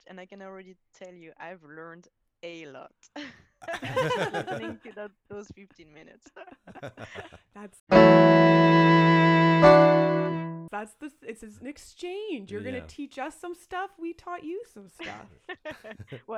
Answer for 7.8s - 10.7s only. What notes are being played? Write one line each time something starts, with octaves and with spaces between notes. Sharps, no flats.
E3 F#3 A3 E4
D4 F#4 C6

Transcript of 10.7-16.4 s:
that's the it's an exchange. You're Yeah. gonna teach us some stuff. We taught you some stuff. well,